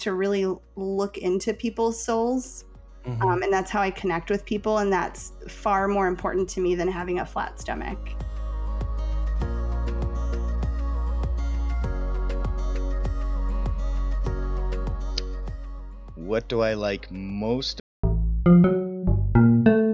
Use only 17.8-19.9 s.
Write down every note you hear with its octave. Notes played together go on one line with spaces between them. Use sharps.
A1
F3
F#3
G1
A#2
A3